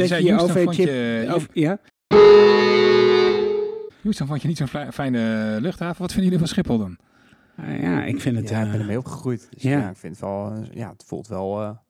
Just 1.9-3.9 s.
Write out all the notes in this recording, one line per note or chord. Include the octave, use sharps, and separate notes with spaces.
G#3 F#4 G#4 A4 B4